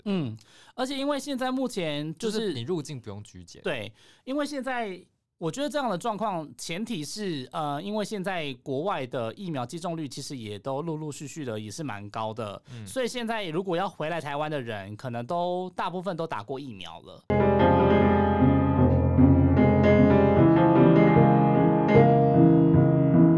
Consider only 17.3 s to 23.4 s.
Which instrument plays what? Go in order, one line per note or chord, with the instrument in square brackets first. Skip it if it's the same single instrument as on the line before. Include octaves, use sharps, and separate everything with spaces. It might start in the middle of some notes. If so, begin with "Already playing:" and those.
Already playing: [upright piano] F1 [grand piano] G#3
[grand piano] G3
[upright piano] F2 C#3 [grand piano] F3
[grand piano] G3
G#3
[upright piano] F1 [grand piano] G3
[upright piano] F2 C#3
F1
F2 C#3
[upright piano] F1 [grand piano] G#3
[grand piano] G#3
[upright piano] F2 C#3
[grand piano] G3
[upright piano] C#2 [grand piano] E3
[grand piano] F3
[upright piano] C#3 E3 [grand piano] G3
[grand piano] G#3
G#3
[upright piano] C#2 [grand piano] A#3
[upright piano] C#3 E3 [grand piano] G#3
[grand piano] G#3
[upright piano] C#2 [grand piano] A#3
[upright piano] C#3 E3
C#2
C#3 E3